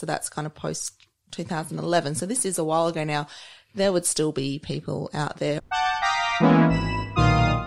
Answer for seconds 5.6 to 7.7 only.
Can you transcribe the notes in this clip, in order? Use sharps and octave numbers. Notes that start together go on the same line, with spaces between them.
F#5 A5 D6 G6
F5 G5 A#5 D6 D#6 B6
E3 G#3 A#3 B3 C#4 E4
G#1 B5 E7
B1 A#2 D#3 F4 F5 D#6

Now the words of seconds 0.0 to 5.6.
So that's kind of post 2011. So this is a while ago now. There would still be people out there.